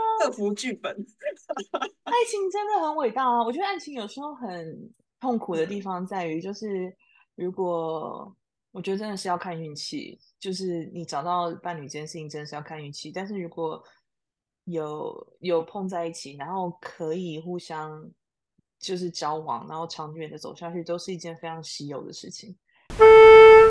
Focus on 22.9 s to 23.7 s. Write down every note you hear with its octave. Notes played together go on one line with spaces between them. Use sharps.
A4